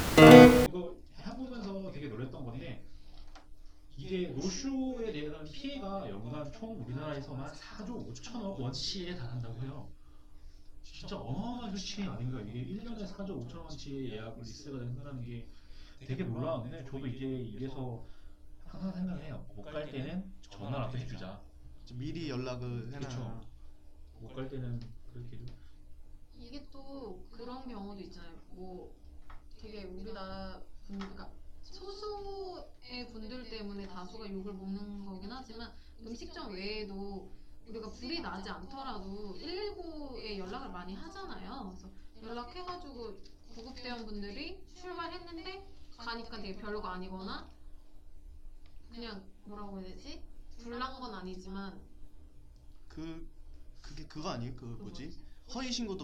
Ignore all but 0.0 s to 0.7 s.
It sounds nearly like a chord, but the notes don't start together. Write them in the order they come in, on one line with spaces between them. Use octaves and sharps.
D#3 A#3 B2 B3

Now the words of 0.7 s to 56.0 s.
이거 해보면서 되게 놀랬던 건데 이게 노쇼에 대한 피해가 연간 총 우리나라에서만 4조 5천억 원치에 달한다고 해요. 진짜 어마어마한 수치 아닌가 이게 1년에 4조 5천 원치의 예약 리스트가 된다는 게 되게 놀라운데 저도 이제 이래서 항상 생각해요. 못갈 때는 전화라도 해주자. 좀 미리 연락을 해놔. 그쵸. 못갈 때는 그렇게 해도 이게 또 그런 경우도 있잖아요. 뭐 되게 우리나라 분, 그러니까 소수의 분들 때문에 다수가 욕을 먹는 거긴 하지만 음식점 외에도 우리가 불이 나지 않더라도 119에 연락을 많이 하잖아요. 그래서 연락해가지고 구급대원 분들이 출발했는데 가니까 되게 별로가 아니거나 그냥 뭐라고 해야 되지? 불난 건 아니지만 그 그게 그거 아니에요? 그 뭐지? 허위 신고도